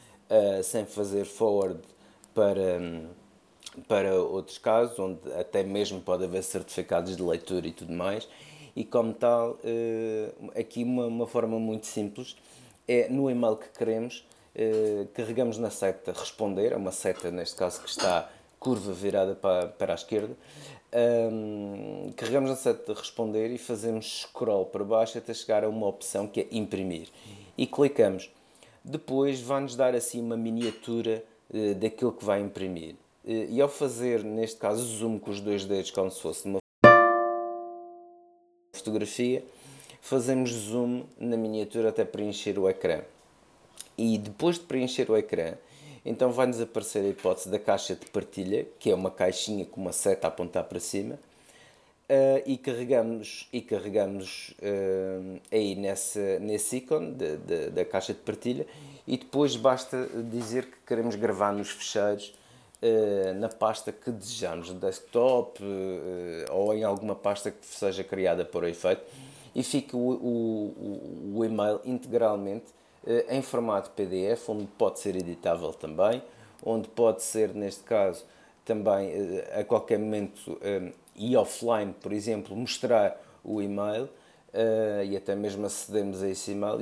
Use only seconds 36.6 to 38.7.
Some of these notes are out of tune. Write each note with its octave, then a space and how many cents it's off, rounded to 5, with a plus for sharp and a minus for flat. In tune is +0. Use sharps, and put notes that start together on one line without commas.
F4 -5 D5 +5